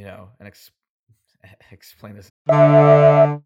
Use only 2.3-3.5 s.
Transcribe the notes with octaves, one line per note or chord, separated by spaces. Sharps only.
D3 E5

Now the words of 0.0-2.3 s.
know, and ex- explain this